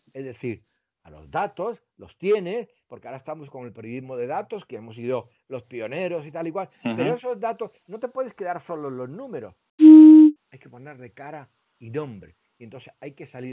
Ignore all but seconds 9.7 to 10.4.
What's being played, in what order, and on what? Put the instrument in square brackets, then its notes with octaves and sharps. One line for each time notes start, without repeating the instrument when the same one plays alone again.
[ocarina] D#4